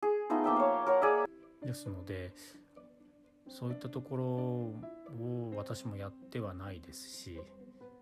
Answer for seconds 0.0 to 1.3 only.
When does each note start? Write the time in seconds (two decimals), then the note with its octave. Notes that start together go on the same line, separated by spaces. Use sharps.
0.02 G#4
0.30 A3 B3 D#4 F4
0.44 F3 A#3 E5 G5
0.56 C#5 F5
0.86 A#4 C#5 F#5
1.02 G#4 D5 E5